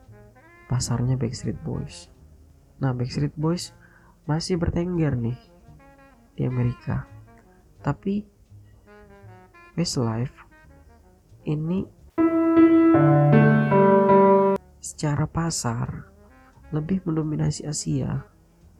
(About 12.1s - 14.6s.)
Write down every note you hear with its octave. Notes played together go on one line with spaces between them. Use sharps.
E4
E4
D3
A3
G3
G3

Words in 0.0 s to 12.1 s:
pasarnya Backstreet Boys. Nah, Backstreet Boys masih bertengger nih di Amerika. Tapi Westlife ini